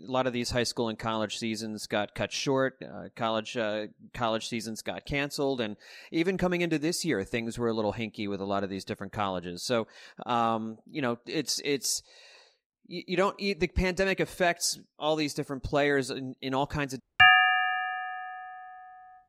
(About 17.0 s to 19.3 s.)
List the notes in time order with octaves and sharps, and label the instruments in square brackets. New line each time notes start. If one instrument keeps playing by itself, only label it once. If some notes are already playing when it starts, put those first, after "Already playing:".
[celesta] F#5 D#6 G#6 A6 D7 F7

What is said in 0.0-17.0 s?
a lot of these high school and college seasons got cut short. Uh, college uh, college seasons got canceled, and even coming into this year, things were a little hinky with a lot of these different colleges. So, um, you know, it's it's you, don't eat the pandemic affects all these different players in, in all kinds of